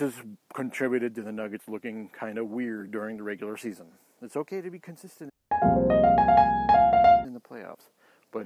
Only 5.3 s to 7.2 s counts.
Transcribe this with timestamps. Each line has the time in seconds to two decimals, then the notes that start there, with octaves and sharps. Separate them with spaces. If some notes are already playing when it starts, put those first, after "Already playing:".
5.51 G#5
5.62 C2 A#2 F3 G#3 F5
5.76 C5
5.90 D#5
6.04 F5
6.18 G#5
6.28 F5
6.37 G#5
6.69 G#5
6.74 F5
6.93 F5
7.04 F5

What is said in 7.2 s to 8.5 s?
in the playoffs, but